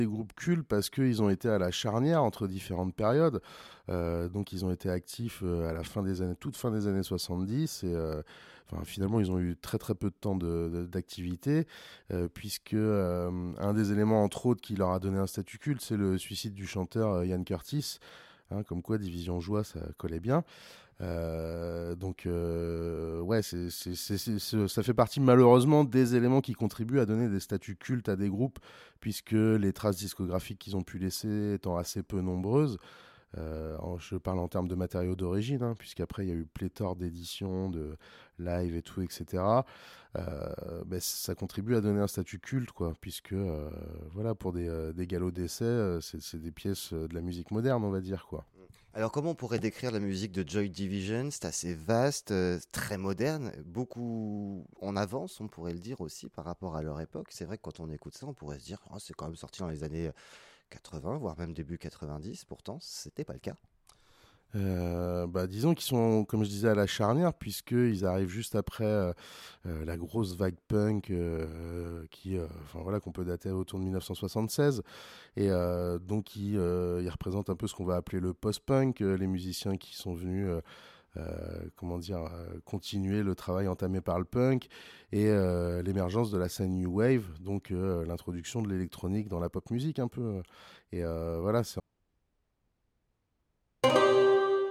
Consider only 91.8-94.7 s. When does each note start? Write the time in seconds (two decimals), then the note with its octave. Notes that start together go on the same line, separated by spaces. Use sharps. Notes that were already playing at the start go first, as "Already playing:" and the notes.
93.84 C4
93.90 D#4
93.96 G4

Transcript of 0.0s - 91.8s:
des groupes cultes parce qu'ils ont été à la charnière entre différentes périodes. Euh, donc ils ont été actifs euh, à la fin des années, toute fin des années 70 et euh, enfin, finalement ils ont eu très très peu de temps d'activité de, puisque un des éléments entre autres qui leur a donné un statut culte c'est le suicide du chanteur Ian Curtis. Hein, comme quoi Division Joie ça collait bien. Euh, donc euh, ouais, c'est, ça fait partie malheureusement des éléments qui contribuent à donner des statuts cultes à des groupes, puisque les traces discographiques qu'ils ont pu laisser étant assez peu nombreuses. Euh, je parle en termes de matériaux d'origine, hein, puisqu'après il y a eu pléthore d'éditions, de live et tout, etc. Euh, ben, ça contribue à donner un statut culte, quoi, puisque euh, voilà, pour des, euh, des galops d'essai, euh, c'est des pièces de la musique moderne, on va dire, quoi. Alors comment on pourrait décrire la musique de Joy Division? C'est assez vaste, très moderne, beaucoup en avance, on pourrait le dire aussi par rapport à leur époque. C'est vrai que quand on écoute ça, on pourrait se dire, oh, c'est quand même sorti dans les années 80, voire même début 90. Pourtant, c'était pas le cas. Euh, bah, disons qu'ils sont, comme je disais, à la charnière, puisqu'ils arrivent juste après euh, euh, la grosse vague punk qui, enfin voilà, qu'on peut dater autour de 1976. Et donc, ils, ils représentent un peu ce qu'on va appeler le post-punk, les musiciens qui sont venus euh, comment dire, euh, continuer le travail entamé par le punk et euh, l'émergence de la scène new wave, donc l'introduction de l'électronique dans la pop musique un peu. Et voilà, c'est